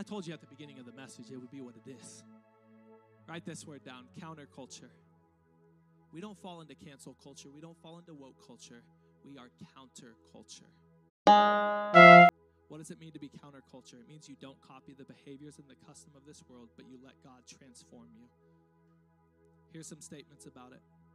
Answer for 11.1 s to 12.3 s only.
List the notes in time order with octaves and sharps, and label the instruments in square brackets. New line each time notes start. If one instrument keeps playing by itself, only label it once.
[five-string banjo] G#3
[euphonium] F3 [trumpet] E5 [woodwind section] F5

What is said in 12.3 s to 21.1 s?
What does it mean to be counterculture? It means you don't copy the behaviors and the custom of this world, but you let God transform you. Here's some statements about it.